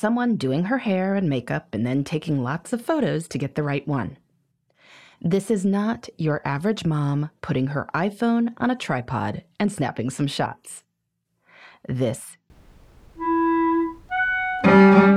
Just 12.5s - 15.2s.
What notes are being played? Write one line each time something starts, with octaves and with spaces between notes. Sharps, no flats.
E4
F#5
G3 C#4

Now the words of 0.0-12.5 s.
someone doing her hair and makeup and then taking lots of photos to get the right one. This is not your average mom putting her iPhone on a tripod and snapping some shots. This